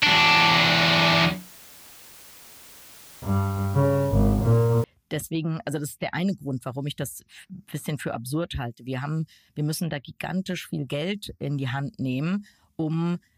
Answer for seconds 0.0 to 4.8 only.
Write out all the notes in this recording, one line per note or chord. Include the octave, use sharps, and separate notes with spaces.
E2 D4
G2
C#3
G#1
A#2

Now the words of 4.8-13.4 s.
Deswegen, also das ist der eine Grund, warum ich das bisschen für absurd halte. Wir haben, wir müssen da gigantisch viel Geld in die Hand nehmen, um